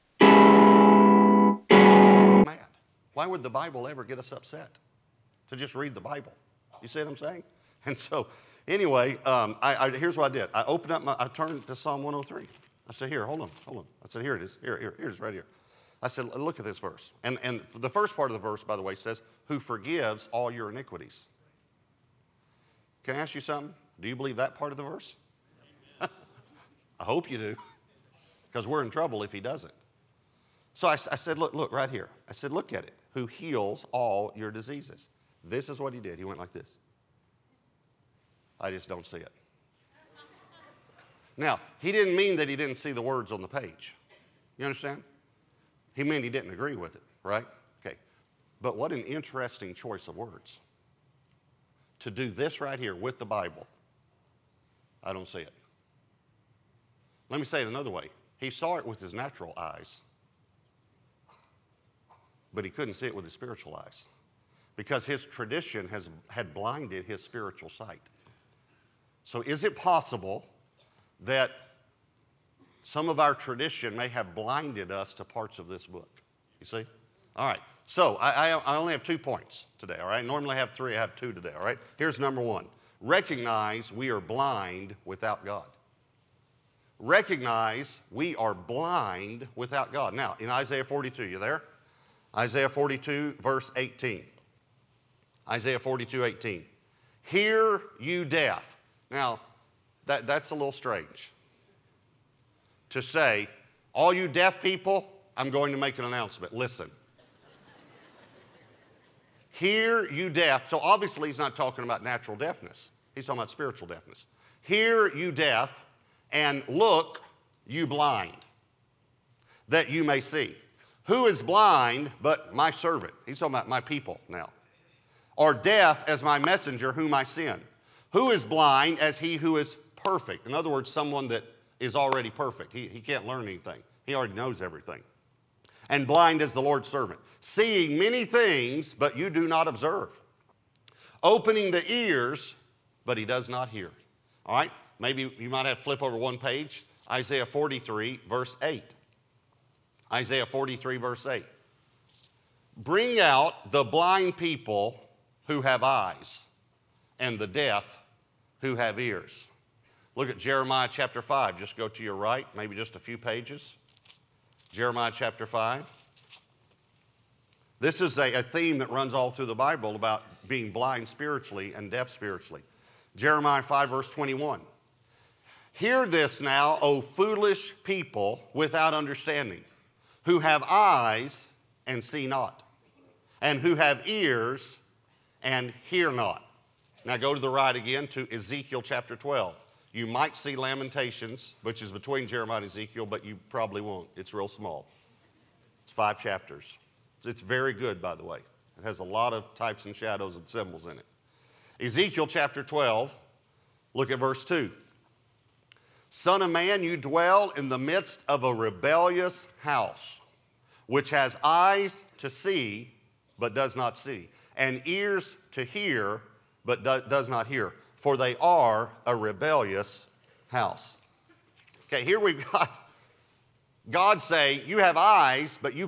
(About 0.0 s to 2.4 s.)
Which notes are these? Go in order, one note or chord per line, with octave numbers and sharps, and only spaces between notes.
G#3 B3 C#4 E4 G4 G#4
A2 G3 B3 C#4 F#4 G#4